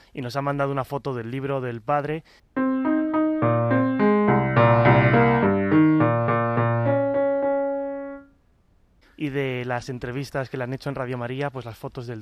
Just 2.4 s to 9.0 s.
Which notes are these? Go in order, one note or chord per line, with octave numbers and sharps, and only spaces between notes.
C4
D#4
D#4
A#2
C4
G#3
C2
A#2
C2
A#3
G2
D#3
A#2
A#2
A#2
C#4
C#4
C#4